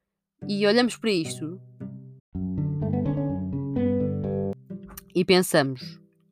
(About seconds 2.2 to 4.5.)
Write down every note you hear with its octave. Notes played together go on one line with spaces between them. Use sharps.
F#2
D3
G2 A3
B3
D3 C#4
C#4
F#2
C#3
G2 B3
D3
G2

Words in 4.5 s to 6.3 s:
e pensamos: